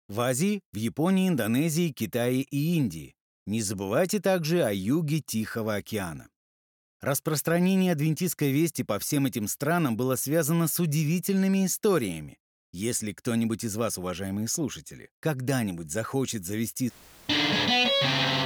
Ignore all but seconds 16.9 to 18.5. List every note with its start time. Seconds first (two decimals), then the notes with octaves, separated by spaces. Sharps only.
17.29 D#3 D4
17.52 G#3 D4
17.68 B3
17.86 C#5
18.02 C#3 C4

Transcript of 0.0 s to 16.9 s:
В Азии, в Японии, Индонезии, Китае и Индии. Не забывайте также о юге Тихого океана. Распространение адвентистской вести по всем этим странам было связано с удивительными историями, если кто-нибудь из вас, уважаемые слушатели, когда-нибудь захочет завести